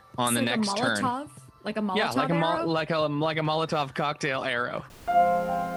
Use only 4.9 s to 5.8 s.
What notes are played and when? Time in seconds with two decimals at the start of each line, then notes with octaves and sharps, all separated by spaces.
5.07 F3 G#3 C4 F4 F5
5.49 G5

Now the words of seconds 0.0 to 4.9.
on the It's like next a turn. Molotov? Like a Molotov yeah, like a arrow? mol- like a like a Molotov cocktail arrow.